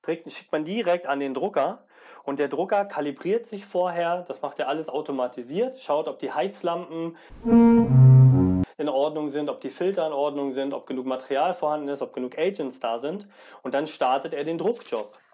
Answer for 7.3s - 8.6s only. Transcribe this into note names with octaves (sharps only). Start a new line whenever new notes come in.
A#3
C3
F#2